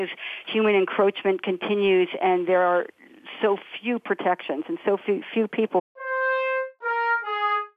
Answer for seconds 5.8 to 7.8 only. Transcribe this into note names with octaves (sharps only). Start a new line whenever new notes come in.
C5
A#4
G#4